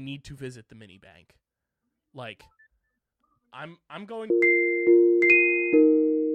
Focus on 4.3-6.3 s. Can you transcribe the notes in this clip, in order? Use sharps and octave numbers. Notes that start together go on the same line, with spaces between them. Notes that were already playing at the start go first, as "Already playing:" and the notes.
Already playing: F4 A#4
C7
F4 A#4
C7
D#7
D#4 A#4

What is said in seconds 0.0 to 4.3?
need to visit the mini bank. Like, I'm I'm going